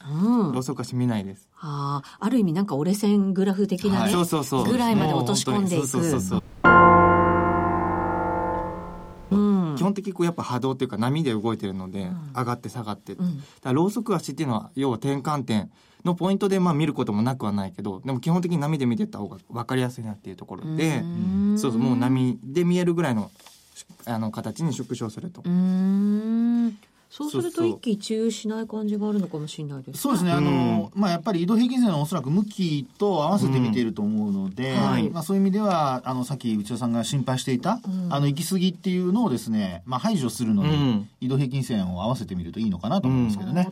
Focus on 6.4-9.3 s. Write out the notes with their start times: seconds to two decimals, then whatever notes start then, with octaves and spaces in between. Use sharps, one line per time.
6.64 F#1 F3 C6 F6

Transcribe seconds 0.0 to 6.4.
うん。ローソク足見ないです。ああ、ある意味なんか折れ線グラフ的なね。そうそうそう。ぐらいまで落とし込んでいく。そうそうそう。